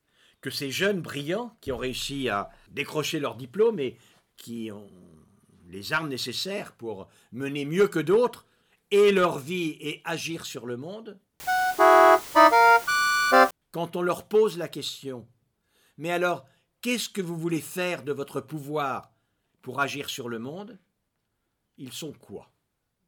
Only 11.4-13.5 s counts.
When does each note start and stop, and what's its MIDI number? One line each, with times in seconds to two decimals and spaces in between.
11.47 11.70 78
11.79 12.15 64
11.79 12.15 66
11.79 12.15 68
12.36 12.47 63
12.36 12.47 64
12.36 12.47 74
12.36 12.47 83
12.52 12.76 70
12.52 12.76 77
12.88 13.31 86
12.88 13.31 90
13.32 13.43 60
13.32 13.43 67
13.32 13.43 72
13.32 13.43 74
13.32 13.43 77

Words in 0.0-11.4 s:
que ces jeunes brillants qui ont réussi à décrocher leur diplôme et qui ont les armes nécessaires pour mener mieux que d'autres et leur vie et agir sur le monde,